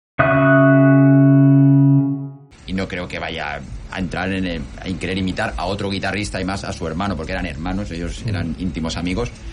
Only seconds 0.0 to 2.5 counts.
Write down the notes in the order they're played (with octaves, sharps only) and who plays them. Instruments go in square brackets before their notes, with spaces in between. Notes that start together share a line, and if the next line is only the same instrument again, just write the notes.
[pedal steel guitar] C#3 F#4 E5 D#6 F#6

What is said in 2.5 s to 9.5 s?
y no creo que vaya a entrar en, el- en querer imitar a otro guitarrista y más a su hermano, porque eran hermanos, ellos eran íntimos amigos.